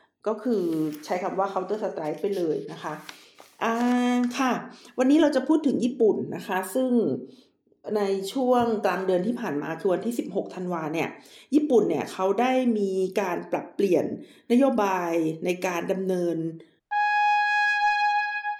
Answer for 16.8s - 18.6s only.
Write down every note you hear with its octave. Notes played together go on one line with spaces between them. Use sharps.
G#5